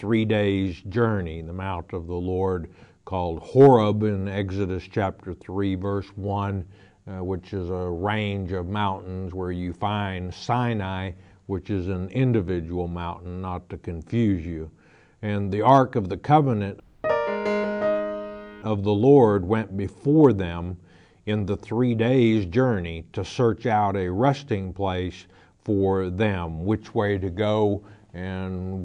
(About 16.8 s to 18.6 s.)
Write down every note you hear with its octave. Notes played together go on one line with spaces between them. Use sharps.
D#5
A#4 D5
G#3
G#3
G#3
D#4 D#5